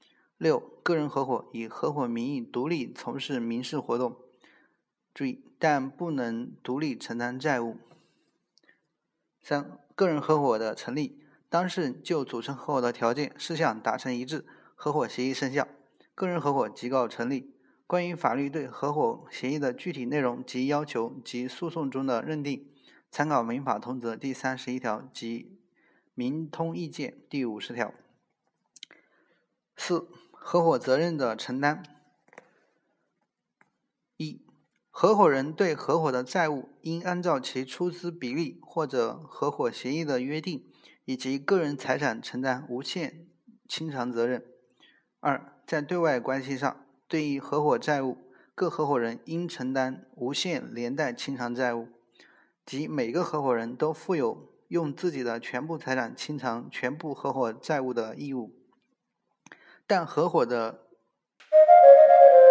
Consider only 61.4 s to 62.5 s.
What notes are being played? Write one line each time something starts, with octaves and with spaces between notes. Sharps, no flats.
D#5
F5
C#5
D#5
F5
C#5
C5